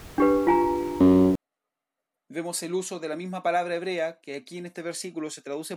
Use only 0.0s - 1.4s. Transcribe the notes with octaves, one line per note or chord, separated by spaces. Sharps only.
D4 G4 B4
F4 G#5 A#5
F#2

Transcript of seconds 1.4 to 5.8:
Vemos el uso de la misma palabra hebrea que aquí en este versículo se traduce